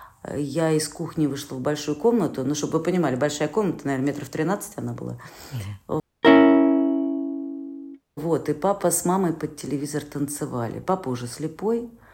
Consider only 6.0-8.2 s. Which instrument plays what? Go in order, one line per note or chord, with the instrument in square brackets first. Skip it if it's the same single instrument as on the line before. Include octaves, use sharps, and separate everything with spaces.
[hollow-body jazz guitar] C#4 E4 A#4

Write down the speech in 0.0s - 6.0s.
Я из кухни вышла в большую комнату, ну, чтобы вы понимали, большая комната, наверное, метров 13 она была. Угу.